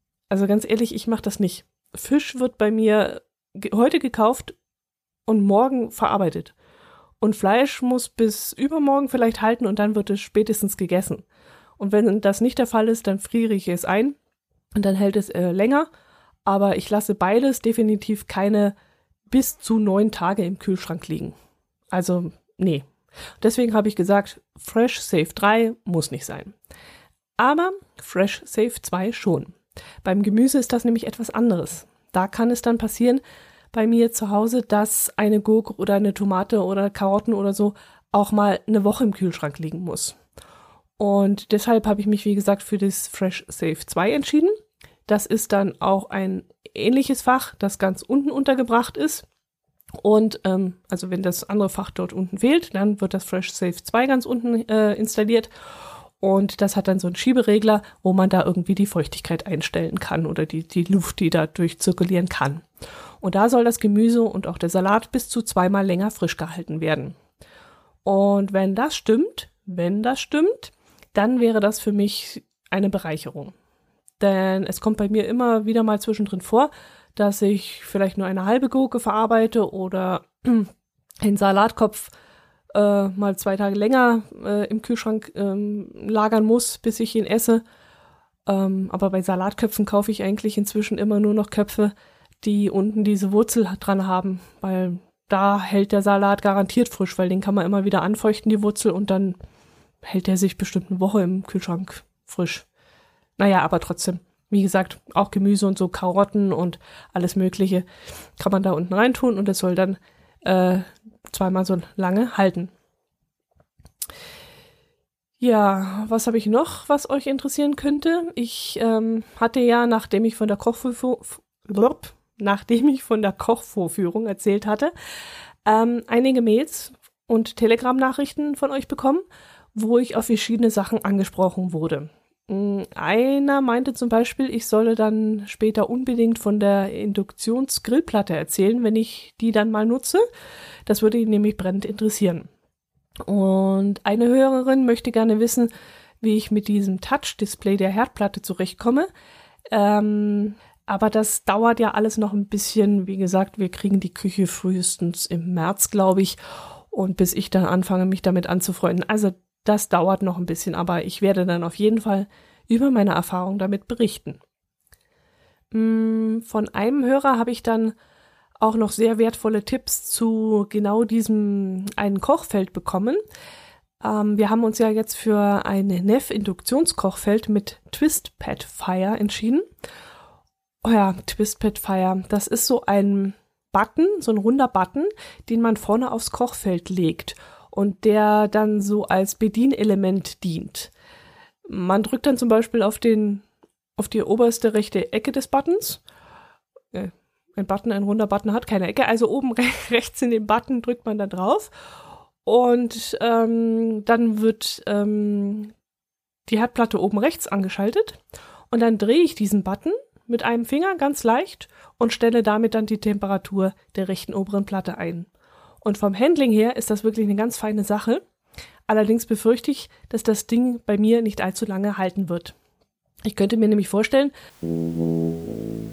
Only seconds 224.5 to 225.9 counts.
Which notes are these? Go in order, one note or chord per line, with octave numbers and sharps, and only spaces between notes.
E2
E2
A1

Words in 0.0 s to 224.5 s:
Also ganz ehrlich, ich mache das nicht. Fisch wird bei mir heute gekauft und morgen verarbeitet. Und Fleisch muss bis übermorgen vielleicht halten und dann wird es spätestens gegessen. Und wenn das nicht der Fall ist, dann friere ich es ein und dann hält es äh, länger. Aber ich lasse beides definitiv keine bis zu neun Tage im Kühlschrank liegen. Also, nee. Deswegen habe ich gesagt, Fresh Safe 3 muss nicht sein. Aber Fresh Safe 2 schon. Beim Gemüse ist das nämlich etwas anderes. Da kann es dann passieren, bei mir zu Hause, dass eine Gurke oder eine Tomate oder Karotten oder so auch mal eine Woche im Kühlschrank liegen muss. Und deshalb habe ich mich, wie gesagt, für das Fresh Safe 2 entschieden. Das ist dann auch ein ähnliches Fach, das ganz unten untergebracht ist. Und ähm, also wenn das andere Fach dort unten fehlt, dann wird das Fresh Safe 2 ganz unten äh, installiert. Und das hat dann so einen Schieberegler, wo man da irgendwie die Feuchtigkeit einstellen kann oder die, die Luft, die da durchzirkulieren kann. Und da soll das Gemüse und auch der Salat bis zu zweimal länger frisch gehalten werden. Und wenn das stimmt, wenn das stimmt, dann wäre das für mich eine Bereicherung. Denn es kommt bei mir immer wieder mal zwischendrin vor, dass ich vielleicht nur eine halbe Gurke verarbeite oder den Salatkopf äh, mal zwei Tage länger äh, im Kühlschrank ähm, lagern muss, bis ich ihn esse. Ähm, aber bei Salatköpfen kaufe ich eigentlich inzwischen immer nur noch Köpfe, die unten diese Wurzel dran haben, weil da hält der Salat garantiert frisch, weil den kann man immer wieder anfeuchten, die Wurzel, und dann hält der sich bestimmt eine Woche im Kühlschrank frisch. Naja, aber trotzdem, wie gesagt, auch Gemüse und so Karotten und alles Mögliche kann man da unten reintun und es soll dann äh, zweimal so lange halten. Ja, was habe ich noch, was euch interessieren könnte? Ich ähm, hatte ja, nachdem ich von der Kochvorführung, nachdem ich von der Kochvorführung erzählt hatte, ähm, einige Mails und Telegram-Nachrichten von euch bekommen, wo ich auf verschiedene Sachen angesprochen wurde. Mm, einer meinte zum Beispiel, ich solle dann später unbedingt von der Induktionsgrillplatte erzählen, wenn ich die dann mal nutze. Das würde ihn nämlich brennend interessieren. Und eine Hörerin möchte gerne wissen, wie ich mit diesem Touch-Display der Herdplatte zurechtkomme. Ähm, aber das dauert ja alles noch ein bisschen. Wie gesagt, wir kriegen die Küche frühestens im März, glaube ich. Und bis ich dann anfange, mich damit anzufreunden. Also das dauert noch ein bisschen, aber ich werde dann auf jeden Fall über meine Erfahrung damit berichten. Mm, von einem Hörer habe ich dann auch noch sehr wertvolle Tipps zu genau diesem einen Kochfeld bekommen. Ähm, wir haben uns ja jetzt für ein Neff-Induktionskochfeld mit Twistpad Fire entschieden. Oh ja, Twistpad Fire, das ist so ein Button, so ein runder Button, den man vorne aufs Kochfeld legt und der dann so als Bedienelement dient. Man drückt dann zum Beispiel auf den, auf die oberste rechte Ecke des Buttons. Äh, ein Button, ein runder Button hat keine Ecke, also oben rechts in den Button drückt man dann drauf und ähm, dann wird ähm, die Herdplatte oben rechts angeschaltet und dann drehe ich diesen Button mit einem Finger ganz leicht und stelle damit dann die Temperatur der rechten oberen Platte ein. Und vom Handling her ist das wirklich eine ganz feine Sache. Allerdings befürchte ich, dass das Ding bei mir nicht allzu lange halten wird. Ich könnte mir nämlich vorstellen,